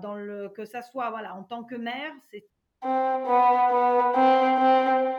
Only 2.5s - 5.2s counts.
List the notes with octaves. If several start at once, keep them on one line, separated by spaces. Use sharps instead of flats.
C4
B3
B3
C4
C4